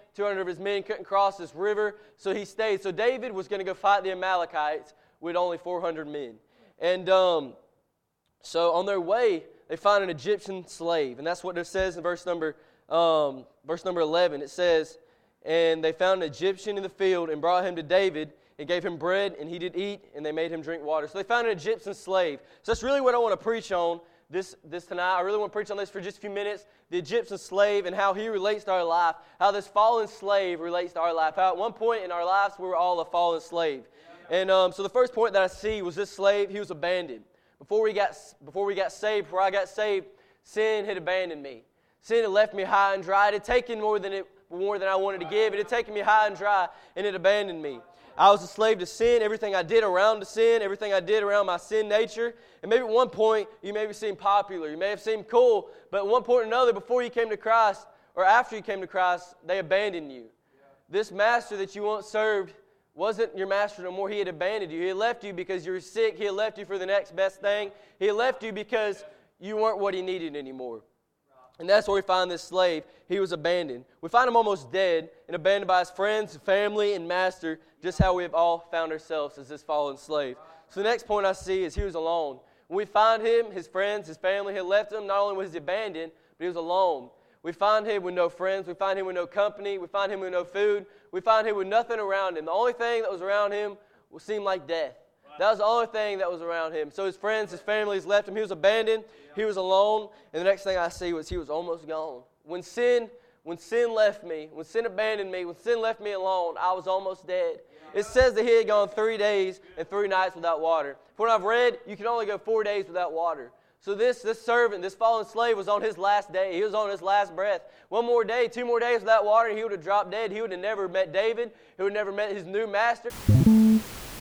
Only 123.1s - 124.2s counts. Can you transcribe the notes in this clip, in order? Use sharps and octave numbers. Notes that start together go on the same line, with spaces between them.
G#2
C3
E3
A3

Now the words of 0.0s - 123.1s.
200 of his men couldn't cross this river, so he stayed. So David was going to go fight the Amalekites with only 400 men. And um, so on their way, they find an Egyptian slave, and that's what it says in verse number um, verse number 11. It says, "And they found an Egyptian in the field and brought him to David." And gave him bread, and he did eat, and they made him drink water. So they found an Egyptian slave. So that's really what I want to preach on this, this tonight. I really want to preach on this for just a few minutes the Egyptian slave and how he relates to our life, how this fallen slave relates to our life. How at one point in our lives we were all a fallen slave. And um, so the first point that I see was this slave, he was abandoned. Before we, got, before we got saved, before I got saved, sin had abandoned me. Sin had left me high and dry. It had taken more than, it, more than I wanted to give. It had taken me high and dry, and it abandoned me. I was a slave to sin, everything I did around the sin, everything I did around my sin nature. And maybe at one point, you maybe seemed popular, you may have seemed cool, but at one point or another, before you came to Christ, or after you came to Christ, they abandoned you. This master that you once served wasn't your master no more. He had abandoned you. He had left you because you were sick. He had left you for the next best thing. He had left you because you weren't what he needed anymore. And that's where we find this slave. He was abandoned. We find him almost dead and abandoned by his friends, family, and master, just how we have all found ourselves as this fallen slave. So the next point I see is he was alone. When we find him, his friends, his family had left him. Not only was he abandoned, but he was alone. We find him with no friends. We find him with no company. We find him with no food. We find him with nothing around him. The only thing that was around him seemed like death. That was the only thing that was around him. So his friends, his families left him. He was abandoned. He was alone. And the next thing I see was he was almost gone. When sin, when sin left me, when sin abandoned me, when sin left me alone, I was almost dead. It says that he had gone three days and three nights without water. For what I've read, you can only go four days without water. So this, this servant, this fallen slave, was on his last day. He was on his last breath. One more day, two more days without water, he would have dropped dead. He would have never met David. He would have never met his new master.